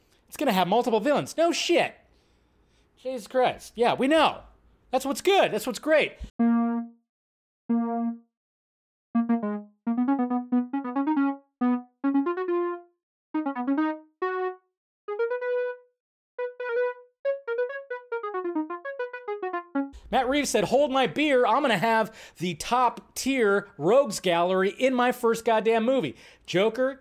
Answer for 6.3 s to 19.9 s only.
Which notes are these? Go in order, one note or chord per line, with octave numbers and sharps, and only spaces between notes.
A#3
A#3
A#3
A#3
G#3
A#3
B3
C#4
B3
B3
B3
C#4
B3
C#4
D#4
C#4
B3
C#4
C#4
F4
F#4
F4
D#4
C#4
B3
C#4
D#4
F#4
G#4
A#4
B4
B4
B4
B4
A#4
B4
C#5
A#4
B4
C#5
B4
A#4
G#4
F#4
F4
D#4
F4
C#5
B4
B4
G#4
F#4
F4
C#4